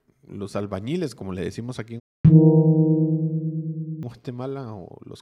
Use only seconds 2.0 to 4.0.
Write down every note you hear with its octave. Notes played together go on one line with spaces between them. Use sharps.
D#3 E3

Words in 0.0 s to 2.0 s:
los albañiles, como le decimos aquí en